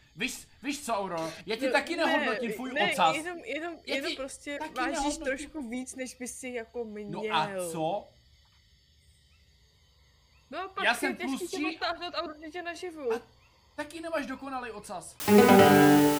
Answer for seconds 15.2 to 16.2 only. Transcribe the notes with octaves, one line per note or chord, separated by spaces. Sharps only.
G#3
B3
G3
D3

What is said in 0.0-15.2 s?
Víš, víš co, Aurora? Já ti No, taky nehodnotím tvůj ne, ocas. jenom, jenom, Já jenom prostě taky vážíš nehodnotím. trošku víc, než bys si jako měl. No a co? No pak Já jsem těžký tlustší. tě odtáhnout a určitě naživu. A- Taky nemáš dokonalý ocas.